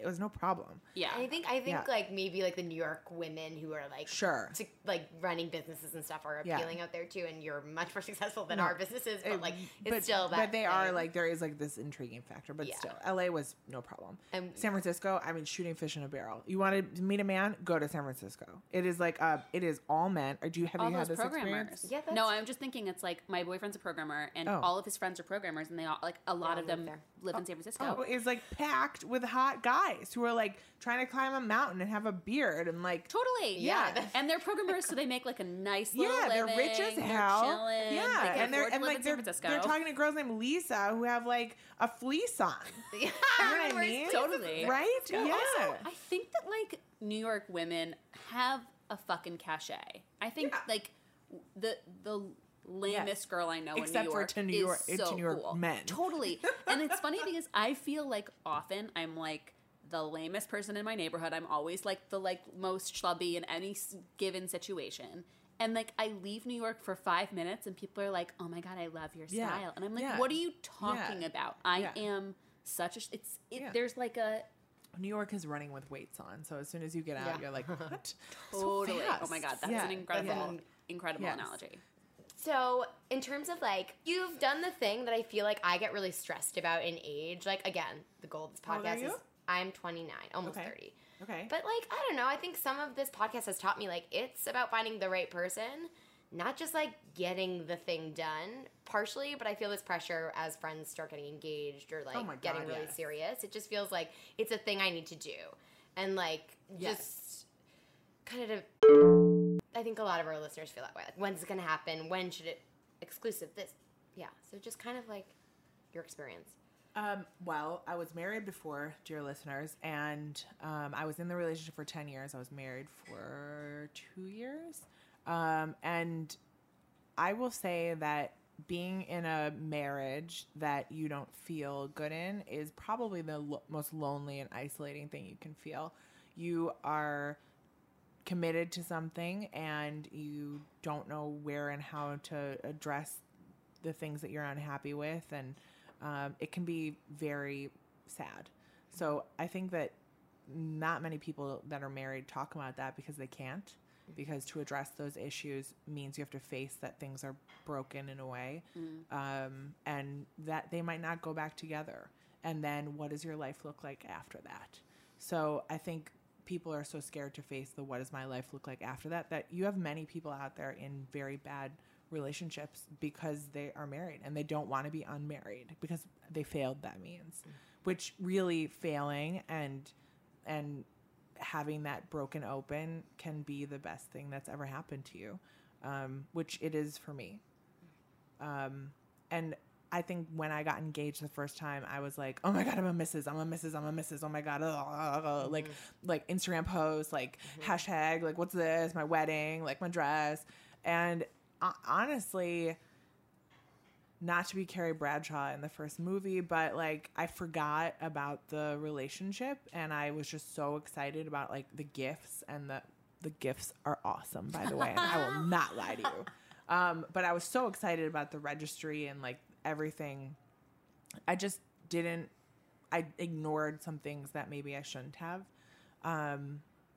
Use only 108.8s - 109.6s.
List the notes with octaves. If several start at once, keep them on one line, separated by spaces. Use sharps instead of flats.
A4
D4
A4
F3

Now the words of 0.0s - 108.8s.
It was no problem. Yeah. And I think I think Yeah. like maybe like the New York women who are like Sure. to, like running businesses and stuff are Yeah. appealing out there too, and you're much more successful than No. our mm. businesses, but It- like it's but, still that. but they are like there is like this intriguing factor but Yeah. still la was no problem And- san francisco i mean shooting fish in a barrel you want to meet a man go to san francisco it is like uh it is all men or do you have all you had this programmers. experience Yeah, that's- no, I'm just thinking it's like my boyfriend's a programmer and Oh. all of his friends are programmers and they all like a lot all of them there. live in San Francisco. Oh, it's like packed with hot guys who are like trying to climb a mountain and have a beard and like Totally. Yeah, Yeah. and they're programmers, so they make like a nice little yeah, they're living. rich as They're hell. chilling. Yeah, They and they're and like they're San Francisco. they're talking to girls named Lisa who have like a fleece on. Yeah, You know what I mean? Totally. Right? Yeah. Also, I think that like New York women have a fucking cachet. I think Yeah. like the the lamest Yes. girl I know Except in New for York to New is York- so to New York cool. men. Totally. and it's funny because I feel like often I'm like the lamest person in my neighborhood. I'm always like the like most schlubby in any given situation. And like I leave New York for five minutes, and people are like, "Oh my god, I love your Yeah. style," and I'm like, Yeah. "What are you talking Yeah. about? I Yeah. am such a. sh- It's it, Yeah. there's like a New York is running with weights on, so as soon as you get out, Yeah. you're like, what? Totally. So oh my god, that's Yeah. an incredible, Yeah. incredible Yes. analogy. So, in terms of like, you've done the thing that I feel like I get really stressed about in age. Like, again, the goal of this How are podcast you? is I'm 29, almost Okay. 30. Okay. But, like, I don't know. I think some of this podcast has taught me, like, it's about finding the right person, not just like getting the thing done, partially, but I feel this pressure as friends start getting engaged or like Oh God, getting really yes. serious. It just feels like it's a thing I need to do. And, like, Yes. just kind of